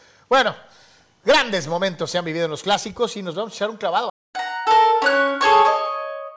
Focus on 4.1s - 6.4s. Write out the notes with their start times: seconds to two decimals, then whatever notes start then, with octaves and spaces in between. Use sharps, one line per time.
4.35 F#5 A#5
4.67 A4 A#4
5.02 C#4 C#5 F#6
5.41 G#4 A4 C#5 C#6
5.65 C#5 D#5